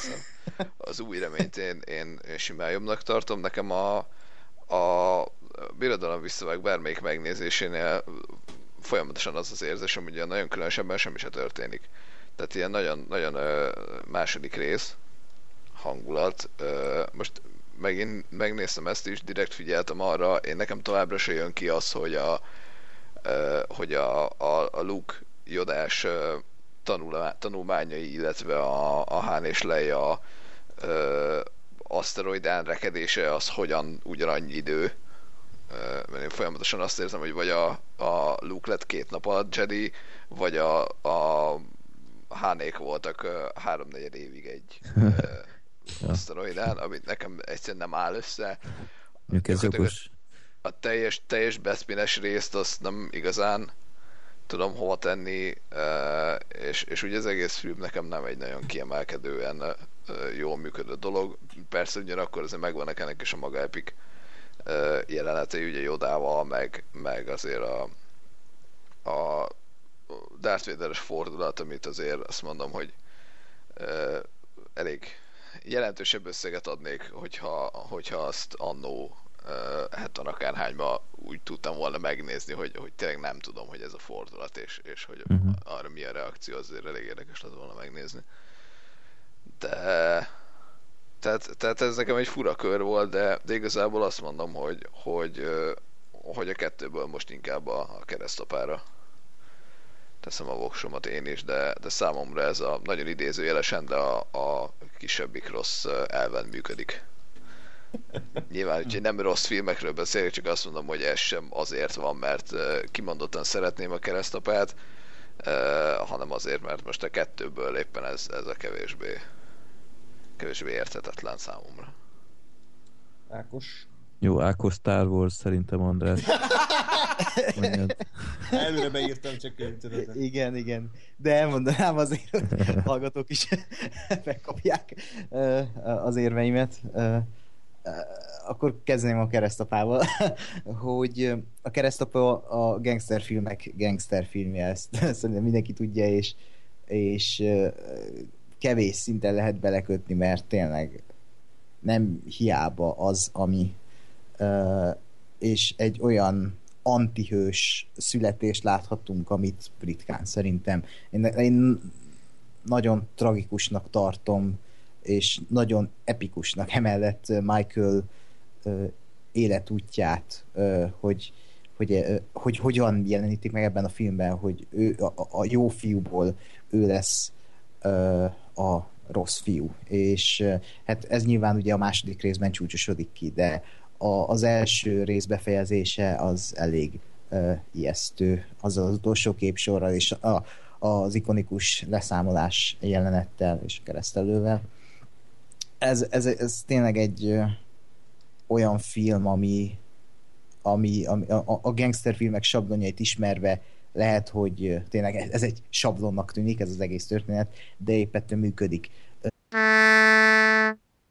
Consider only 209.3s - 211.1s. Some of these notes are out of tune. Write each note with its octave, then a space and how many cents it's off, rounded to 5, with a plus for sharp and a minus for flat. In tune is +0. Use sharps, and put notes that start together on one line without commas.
A3 -10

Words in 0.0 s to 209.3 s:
Az új reményt én, én, én simán jobbnak tartom. Nekem a, a birodalom visszavág bármelyik megnézésénél folyamatosan az az érzésem, hogy nagyon különösebben semmi se történik. Tehát ilyen nagyon, nagyon második rész hangulat. Most megint megnéztem ezt is, direkt figyeltem arra, én nekem továbbra se jön ki az, hogy a, hogy a, a, a Luke jodás tanulmányai, illetve a, a Han és Leia ö, aszteroidán rekedése az hogyan ugyanannyi idő. Ö, mert én folyamatosan azt érzem, hogy vagy a, a Luke lett két nap alatt Jedi, vagy a, a Hánék voltak háromnegyed évig egy ö, aszteroidán, amit nekem egyszerűen nem áll össze. A teljes, teljes beszpines részt azt nem igazán tudom hova tenni, és, és ugye az egész film nekem nem egy nagyon kiemelkedően jól működő dolog. Persze ugyanakkor azért megvannak ennek is a maga epik jelenetei, ugye Jodával, meg, meg azért a, a Darth Vader-es fordulat, amit azért azt mondom, hogy elég jelentősebb összeget adnék, hogyha, hogyha azt annó hát akárhányba úgy tudtam volna megnézni, hogy, hogy tényleg nem tudom, hogy ez a fordulat, és, és hogy uh-huh. arra mi a reakció, azért elég érdekes lett volna megnézni. De tehát, tehát ez nekem egy fura kör volt, de, de igazából azt mondom, hogy, hogy, hogy a kettőből most inkább a, a keresztapára teszem a voksomat én is, de, de számomra ez a nagyon idézőjelesen, de a, a kisebbik rossz elven működik. Nyilván, hogy nem rossz filmekről beszélek, csak azt mondom, hogy ez sem azért van, mert kimondottan szeretném a keresztapát, hanem azért, mert most a kettőből éppen ez, ez a kevésbé, kevésbé érthetetlen számomra. Ákos? Jó, Ákos Star Wars szerintem András. Előre beírtam, csak tudod. Igen, igen. De elmondanám azért, hogy hallgatók is megkapják az érveimet akkor kezdeném a keresztapával, hogy a keresztapa a gangsterfilmek gangsterfilmje, ezt szerintem mindenki tudja, és, és kevés szinten lehet belekötni, mert tényleg nem hiába az, ami és egy olyan antihős születést láthatunk, amit ritkán szerintem. Én, én nagyon tragikusnak tartom és nagyon epikusnak emellett Michael életútját, hogy, hogy, hogy hogyan jelenítik meg ebben a filmben, hogy ő a, a jó fiúból ő lesz a rossz fiú. És hát ez nyilván ugye a második részben csúcsosodik ki, de a, az első rész befejezése az elég uh, ijesztő, az az utolsó képsorral, és a, az ikonikus leszámolás jelenettel és keresztelővel. Ez, ez, ez tényleg egy olyan film, ami, ami, ami a, a gangsterfilmek sablonjait ismerve lehet, hogy tényleg ez egy sablonnak tűnik, ez az egész történet, de épp ettől működik.